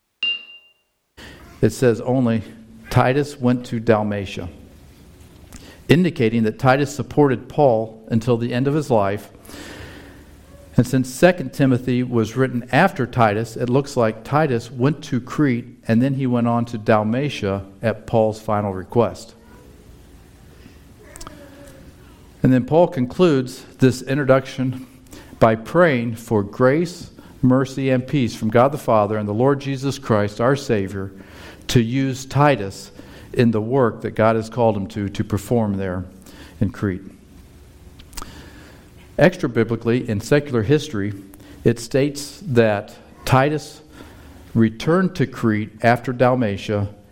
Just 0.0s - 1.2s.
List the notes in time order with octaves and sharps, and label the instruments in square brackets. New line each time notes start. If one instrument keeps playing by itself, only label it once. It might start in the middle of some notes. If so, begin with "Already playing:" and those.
[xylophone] F7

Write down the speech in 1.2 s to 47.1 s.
It says only, Titus went to Dalmatia indicating that Titus supported Paul until the end of his life. And since 2 Timothy was written after Titus, it looks like Titus went to Crete and then he went on to Dalmatia at Paul's final request. And then Paul concludes this introduction by praying for grace, mercy, and peace from God the Father and the Lord Jesus Christ, our Savior, to use Titus in the work that God has called him to to perform there in Crete. Extra biblically, in secular history, it states that Titus returned to Crete after Dalmatia